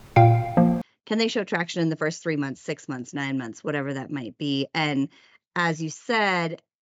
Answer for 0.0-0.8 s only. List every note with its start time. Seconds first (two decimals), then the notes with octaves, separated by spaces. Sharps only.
0.16 A#2 F5 G5
0.57 F3 A#3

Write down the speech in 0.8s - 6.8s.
can they show traction in the first three months, six months, nine months, whatever that might be? And as you said,